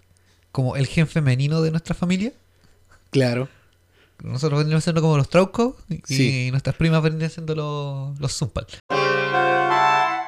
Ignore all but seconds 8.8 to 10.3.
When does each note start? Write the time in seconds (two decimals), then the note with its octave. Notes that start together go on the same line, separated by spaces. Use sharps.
8.90 C#3 G3 C5
9.32 F4 C5 F#5
9.70 E4 A5 C6